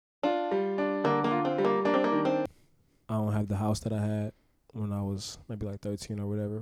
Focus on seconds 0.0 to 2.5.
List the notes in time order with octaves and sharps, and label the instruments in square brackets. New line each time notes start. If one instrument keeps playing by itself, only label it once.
[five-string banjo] D4 [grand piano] F4
[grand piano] G3
D4
[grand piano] D3 [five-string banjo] A#3
[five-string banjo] A#3
[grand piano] F4
[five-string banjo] C4
[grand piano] G3
[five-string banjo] A#3
[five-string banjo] A#3 [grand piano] D4
[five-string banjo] C4
A#3
[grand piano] D#3
[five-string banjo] C4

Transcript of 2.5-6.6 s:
I don't have the house that I had when I was maybe like thirteen or whatever.